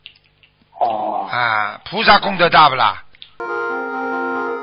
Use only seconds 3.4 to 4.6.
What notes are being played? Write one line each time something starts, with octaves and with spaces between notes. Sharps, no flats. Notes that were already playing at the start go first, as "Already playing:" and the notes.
Already playing: F4 A#4
G#4
C4
C4
F4
G#4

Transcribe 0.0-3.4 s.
哦，啊，菩萨功德大不啦？